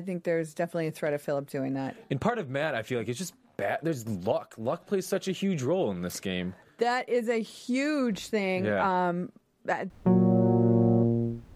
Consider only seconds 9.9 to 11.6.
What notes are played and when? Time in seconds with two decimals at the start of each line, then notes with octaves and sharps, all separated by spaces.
10.06 A#2 F#3